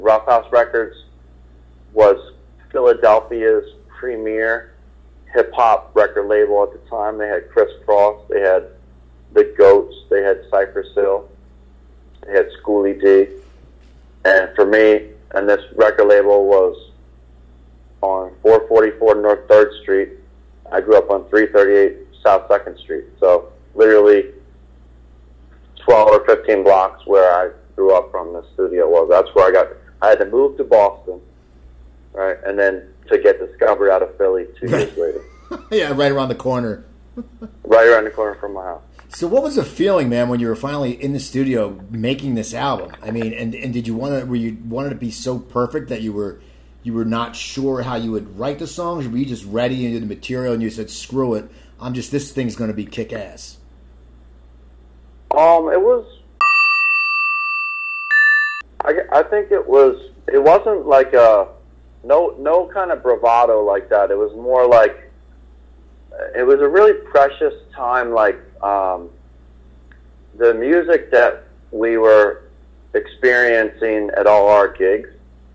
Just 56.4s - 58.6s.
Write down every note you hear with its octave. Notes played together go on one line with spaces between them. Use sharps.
D6
A6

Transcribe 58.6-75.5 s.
I, I think it was. It wasn't like a no no kind of bravado like that. It was more like it was a really precious time. Like um, the music that we were experiencing at all our gigs